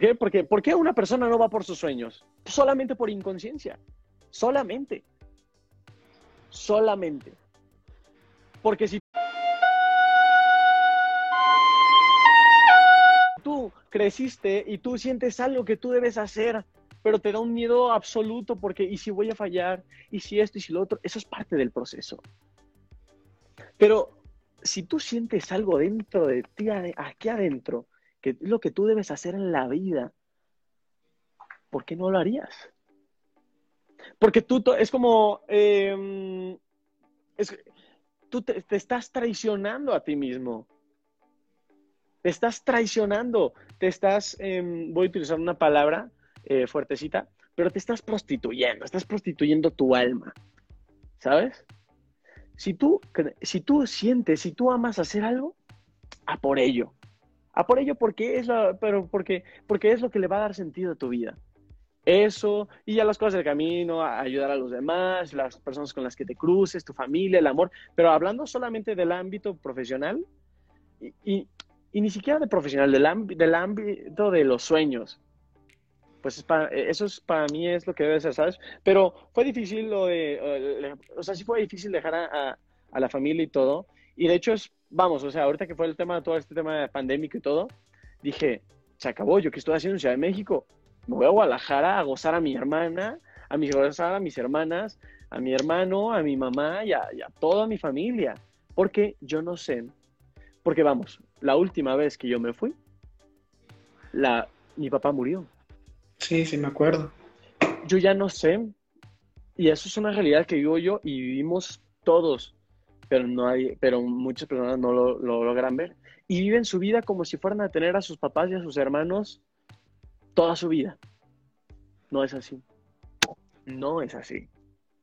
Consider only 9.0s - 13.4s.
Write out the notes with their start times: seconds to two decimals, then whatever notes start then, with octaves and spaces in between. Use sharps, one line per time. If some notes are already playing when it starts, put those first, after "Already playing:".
9.17 F5
9.62 F#5
11.37 C6
12.26 A#5
12.70 F#5